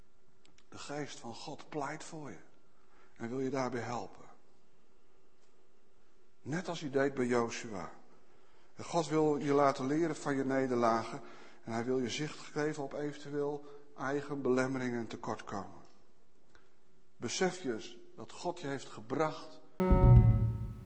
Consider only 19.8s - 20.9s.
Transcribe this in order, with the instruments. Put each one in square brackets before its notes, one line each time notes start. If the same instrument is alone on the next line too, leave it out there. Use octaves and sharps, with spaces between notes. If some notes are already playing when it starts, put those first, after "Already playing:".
Already playing: [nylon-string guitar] F#3
[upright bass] C#3
B2
A2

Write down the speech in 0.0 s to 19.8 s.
De geest van God pleit voor je en wil je daarbij helpen. Net als hij deed bij Joshua. En God wil je laten leren van je nederlagen. En hij wil je zicht geven op eventueel eigen belemmeringen en tekortkomen. Besef je dat God je heeft gebracht